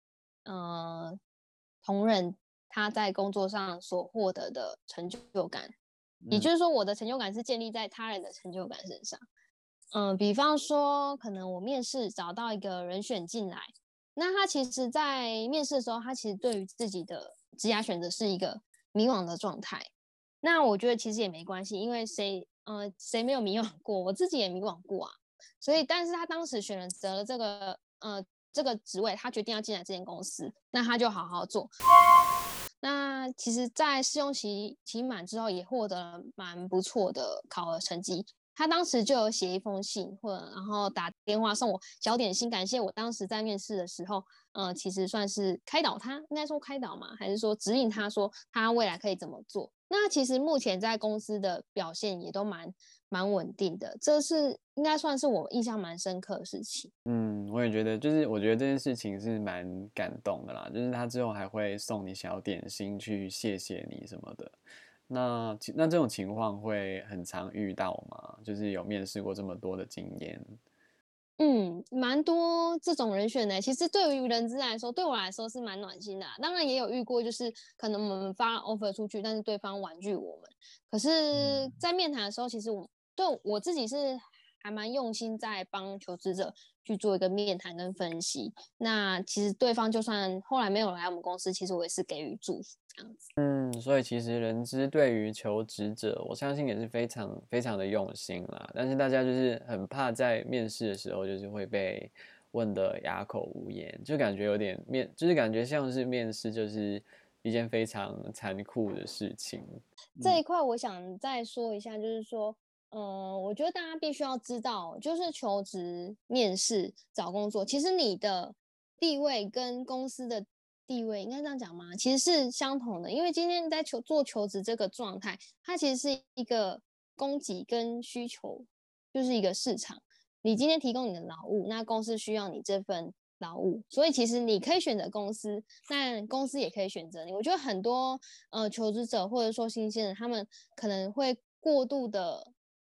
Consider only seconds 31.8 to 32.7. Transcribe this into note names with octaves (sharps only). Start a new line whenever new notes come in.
F5 C6 C#6